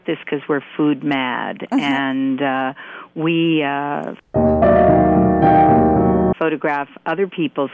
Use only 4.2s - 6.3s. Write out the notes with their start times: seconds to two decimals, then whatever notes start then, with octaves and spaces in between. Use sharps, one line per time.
4.34 D#2 D#5
4.62 F#3 D5 E5
4.75 D#5 F5
4.88 D#3
5.16 F#3
5.42 D#3 F5 G5
5.69 D#2
5.96 F#3